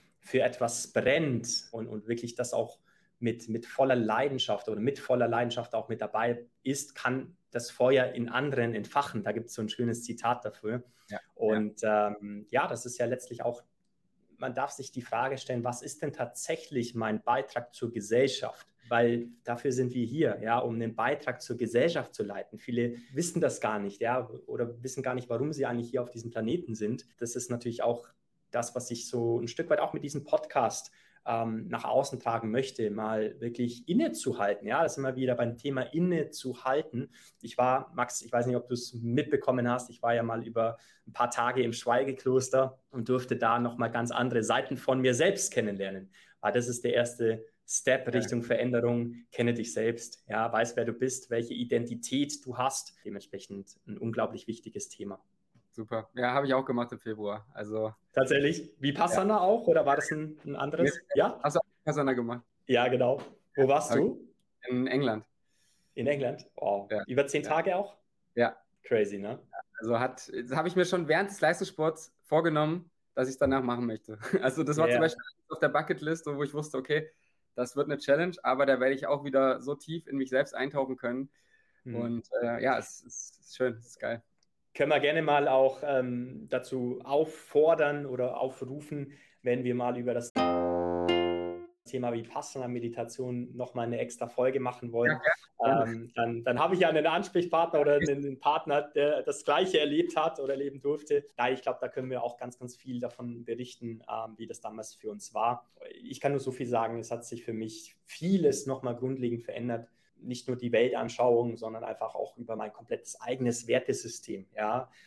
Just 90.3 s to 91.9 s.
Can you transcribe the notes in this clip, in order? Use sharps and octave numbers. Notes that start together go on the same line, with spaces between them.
F2 C4 D#5
F4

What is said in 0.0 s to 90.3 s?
für etwas brennt und, und wirklich das auch mit, mit voller Leidenschaft oder mit voller Leidenschaft auch mit dabei ist, kann das Feuer in anderen entfachen. Da gibt es so ein schönes Zitat dafür. Ja, und ja. Ähm, ja, das ist ja letztlich auch, man darf sich die Frage stellen, was ist denn tatsächlich mein Beitrag zur Gesellschaft? Weil dafür sind wir hier, ja, um einen Beitrag zur Gesellschaft zu leiten. Viele wissen das gar nicht, ja, oder wissen gar nicht, warum sie eigentlich hier auf diesem Planeten sind. Das ist natürlich auch das, was ich so ein Stück weit auch mit diesem Podcast ähm, nach außen tragen möchte, mal wirklich innezuhalten. Ja, das ist immer wieder beim Thema innezuhalten. Ich war, Max, ich weiß nicht, ob du es mitbekommen hast, ich war ja mal über ein paar Tage im Schweigekloster und durfte da nochmal ganz andere Seiten von mir selbst kennenlernen. Aber das ist der erste Step Richtung Veränderung. Kenne dich selbst. Ja, weiß, wer du bist, welche Identität du hast. Dementsprechend ein unglaublich wichtiges Thema. Super. Ja, habe ich auch gemacht im Februar. Also tatsächlich. Wie Passana ja. auch oder war das ein, ein anderes? Nee, ja. Hast du auch Passana gemacht? Ja, genau. Wo warst du? In England. In England. Wow. Ja. Über zehn Tage auch? Ja. Crazy, ne? Also hat, das habe ich mir schon während des Leistungssports vorgenommen, dass ich es danach machen möchte. Also das war yeah. zum Beispiel auf der Bucketlist, wo ich wusste, okay, das wird eine Challenge, aber da werde ich auch wieder so tief in mich selbst eintauchen können. Mhm. Und äh, ja, es, es, ist schön, es ist geil können wir gerne mal auch ähm, dazu auffordern oder aufrufen, wenn wir mal über das